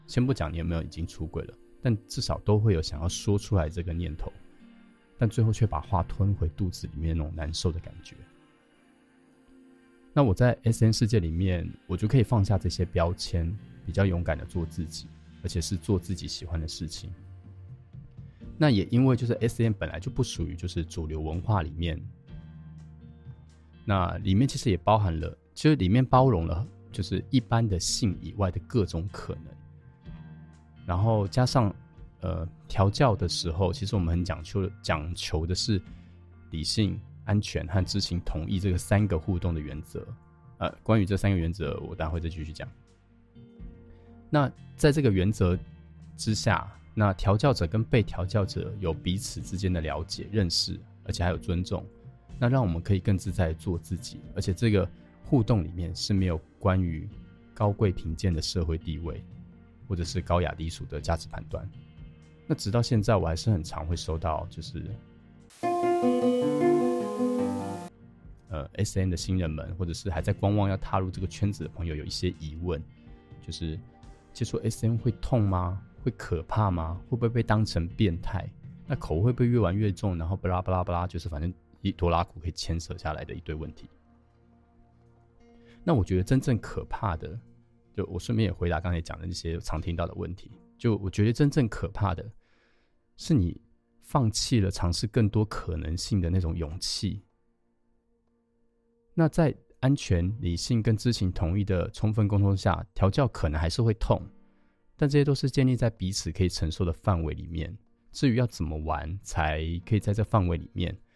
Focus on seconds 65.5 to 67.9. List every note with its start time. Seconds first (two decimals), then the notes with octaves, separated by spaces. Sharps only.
65.63 F4
65.83 F4
66.02 B3
66.22 B3
66.41 D3
66.61 F4
66.80 B3
67.00 G#3
67.19 B3
67.38 G2
67.59 F3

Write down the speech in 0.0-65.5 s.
先不讲你有没有已经出柜了，但至少都会有想要说出来这个念头，但最后却把话吞回肚子里面那种难受的感觉。那我在 S N 世界里面，我就可以放下这些标签，比较勇敢的做自己，而且是做自己喜欢的事情。那也因为就是 S N 本来就不属于就是主流文化里面，那里面其实也包含了，其实里面包容了就是一般的性以外的各种可能。然后加上呃调教的时候，其实我们很讲究讲求的是理性、安全和知情同意这个三个互动的原则。呃，关于这三个原则，我待会再继续讲。那在这个原则之下，那调教者跟被调教者有彼此之间的了解、认识，而且还有尊重，那让我们可以更自在做自己。而且这个互动里面是没有关于高贵贫贱的社会地位，或者是高雅低俗的价值判断。那直到现在，我还是很常会收到，就是